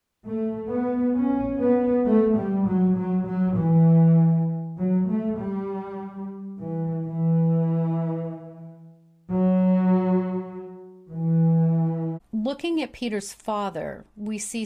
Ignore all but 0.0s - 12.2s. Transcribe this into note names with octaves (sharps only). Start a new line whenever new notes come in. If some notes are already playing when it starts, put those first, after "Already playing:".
A3
B3
C#4
B3
A3
G3
F#3
F#3
F#3
E3
F#3
A3
G3
E3
E3
F#3
E3